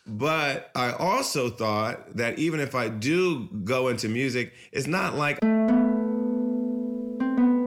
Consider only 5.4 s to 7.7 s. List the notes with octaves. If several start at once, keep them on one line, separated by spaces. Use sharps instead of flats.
A3
B3
C4
B3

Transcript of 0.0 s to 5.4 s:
But I also thought that even if I do go into music, it's not like